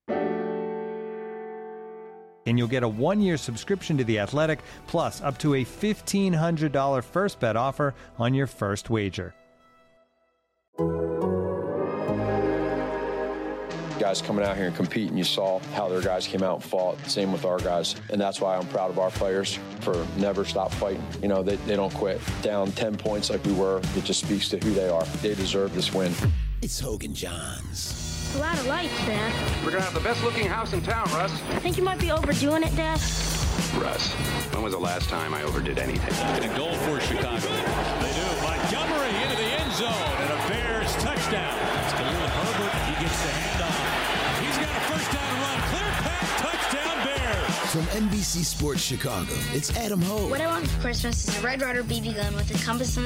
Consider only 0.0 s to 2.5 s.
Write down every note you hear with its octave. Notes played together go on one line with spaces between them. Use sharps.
F3 A3 D4 F#4 G4